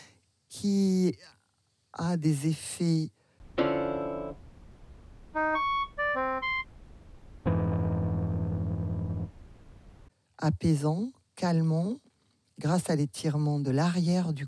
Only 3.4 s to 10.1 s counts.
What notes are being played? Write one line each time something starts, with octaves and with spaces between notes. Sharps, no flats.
D3 F3 C#4 E4 F4
D#4
C#6
D5
C4
C6
F2 G#2 E3